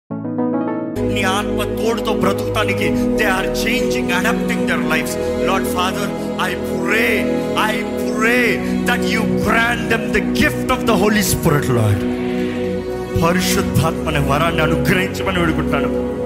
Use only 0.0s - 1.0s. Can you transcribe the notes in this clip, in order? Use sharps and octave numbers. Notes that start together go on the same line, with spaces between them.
A2 E3 A3 C#4
B3 D#4
B3 D#4
C#4 E4
D#5
A4 C#5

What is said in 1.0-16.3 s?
నీ ఆత్మ తోడుతో బ్రతుకుతానికి they are changing adapting their life lord father I pray I pray that you grant them the gift of the holy spirit lord పరిశుద్ధాత్మని వరాన్ని అనుగ్రహించమని వేడుకుంటాను